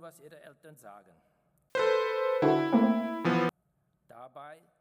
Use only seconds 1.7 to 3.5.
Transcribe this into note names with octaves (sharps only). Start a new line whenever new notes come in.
A4 B4 C5
D3 E4 F#4
A3 A#3 C4
E3 F3 B3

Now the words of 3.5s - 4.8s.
Dabei